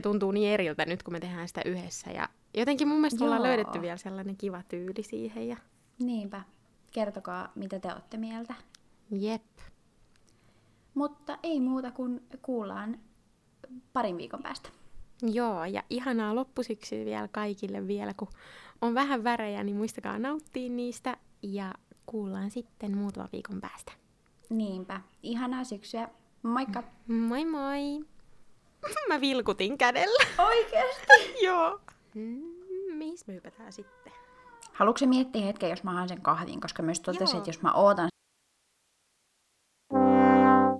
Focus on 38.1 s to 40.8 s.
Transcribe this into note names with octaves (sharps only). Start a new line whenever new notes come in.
G2 C4